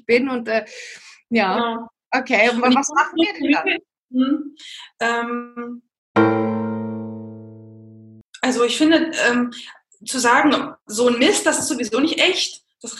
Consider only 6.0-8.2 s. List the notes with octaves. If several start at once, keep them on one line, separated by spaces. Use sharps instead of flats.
A2 A#4 C5 G5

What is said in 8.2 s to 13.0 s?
also ich finde, ähm, zu sagen, so ein Mist, das ist sowieso nicht echt, das